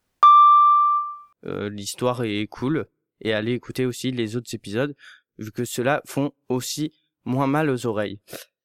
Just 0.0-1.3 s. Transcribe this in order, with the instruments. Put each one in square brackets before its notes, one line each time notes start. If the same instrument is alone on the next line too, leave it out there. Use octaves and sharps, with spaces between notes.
[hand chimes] D6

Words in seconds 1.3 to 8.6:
Euh, L'histoire est cool. Et allez écouter aussi les autres épisodes, vu que ceux-là font aussi moins mal aux oreilles.